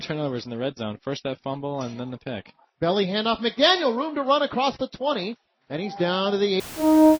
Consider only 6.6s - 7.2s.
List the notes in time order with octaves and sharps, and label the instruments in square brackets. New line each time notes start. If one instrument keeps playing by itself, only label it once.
[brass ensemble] D#4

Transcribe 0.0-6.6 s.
turnovers in the red zone. First that fumble, and then the pick. Belly handoff. McDaniel, room to run across the 20, and he's down to the